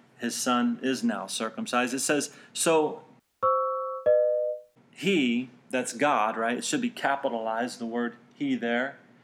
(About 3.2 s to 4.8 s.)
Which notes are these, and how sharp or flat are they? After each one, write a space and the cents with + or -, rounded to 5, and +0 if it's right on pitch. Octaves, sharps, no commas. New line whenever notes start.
C5 +0 C#6 +20 E6 +0
B4 +5 D#5 -35